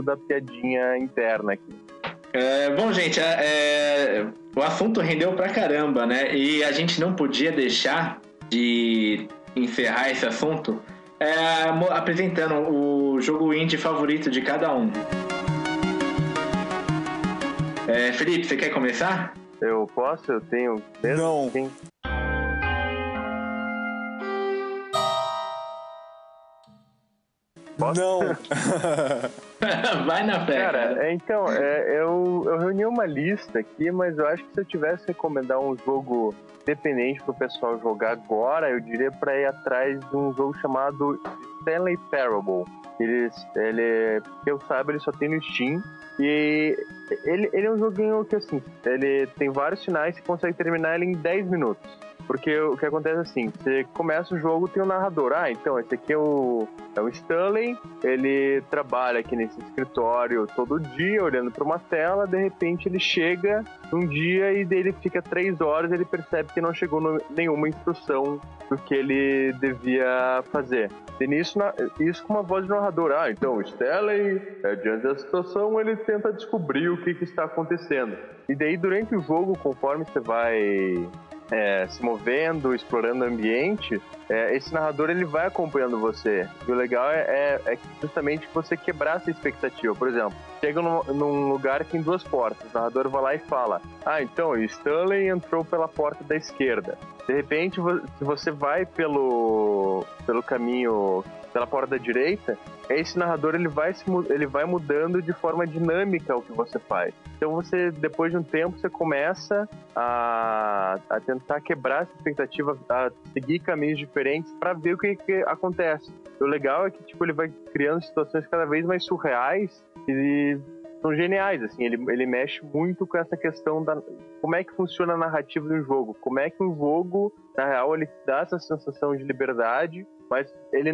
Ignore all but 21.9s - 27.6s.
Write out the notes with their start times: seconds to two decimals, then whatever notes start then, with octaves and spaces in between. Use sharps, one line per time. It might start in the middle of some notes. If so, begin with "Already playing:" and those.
22.05 C#2 D3 C4 G5
22.62 E2 C4 G#4
23.15 A3 F5
24.20 G4
24.93 D#5 E5 G5 A#5 B5 C#6